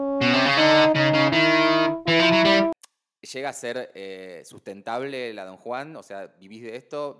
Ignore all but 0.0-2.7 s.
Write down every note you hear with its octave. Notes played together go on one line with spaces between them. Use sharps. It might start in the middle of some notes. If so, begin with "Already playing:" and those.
Already playing: C#4
B2
C3
C#3
D3 D#4
C#3 D#4
C#3
D#3 E4
E3 E4
F3
F#3
G3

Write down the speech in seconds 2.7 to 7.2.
¿llega a ser eh, sustentable la Don Juan? O sea, ¿vivís de esto?